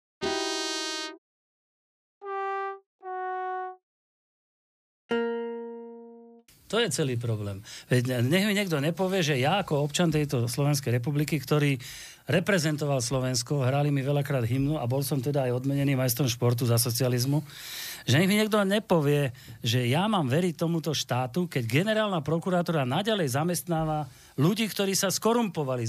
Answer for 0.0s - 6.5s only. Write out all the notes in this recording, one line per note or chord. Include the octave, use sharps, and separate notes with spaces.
D#4 E4 F#4 G4
G4
F#4
A#3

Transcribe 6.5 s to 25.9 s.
To je celý problém. Veď nech mi niekto nepovie, že ja ako občan tejto Slovenskej republiky, ktorý reprezentoval Slovensko, hrali mi veľakrát hymnu a bol som teda aj odmenený majstrom športu za socializmu, že nech mi niekto nepovie, že ja mám veriť tomuto štátu, keď generálna prokurátora naďalej zamestnáva ľudí, ktorí sa skorumpovali,